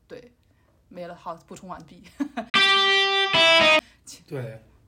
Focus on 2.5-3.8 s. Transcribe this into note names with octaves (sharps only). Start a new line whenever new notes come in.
G4
E4
D#4